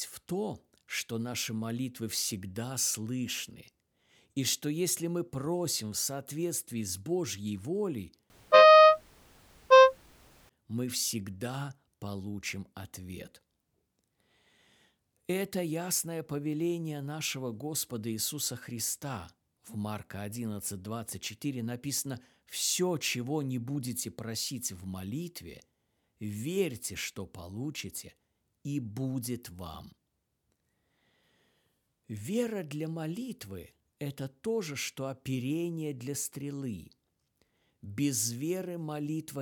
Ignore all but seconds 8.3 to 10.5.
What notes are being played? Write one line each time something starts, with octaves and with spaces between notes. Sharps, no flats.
C5 D#5
C5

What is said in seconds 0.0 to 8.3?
в то, что наши молитвы всегда слышны, и что если мы просим в соответствии с Божьей волей,